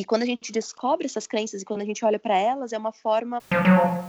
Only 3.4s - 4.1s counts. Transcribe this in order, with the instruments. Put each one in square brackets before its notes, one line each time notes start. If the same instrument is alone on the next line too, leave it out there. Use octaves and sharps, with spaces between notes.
[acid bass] F3
F#3
F3